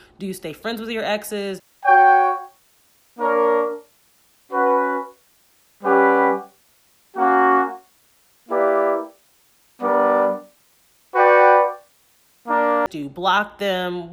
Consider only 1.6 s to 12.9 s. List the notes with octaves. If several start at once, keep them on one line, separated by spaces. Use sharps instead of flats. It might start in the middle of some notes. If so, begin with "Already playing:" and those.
F#4 C#5 G5
A#3 D4 A#4 C#5
C#4 F#4 B4 F#5
G3 C#4 G4 B4 F#5
A#3 C#4 F#4
A#3 E4 G4 B4 D5
G3 B3 D4 A#4 D5
F#4 B4 D5 G5
A#3 D4 A#4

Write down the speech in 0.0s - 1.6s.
Do you stay friends with your exes?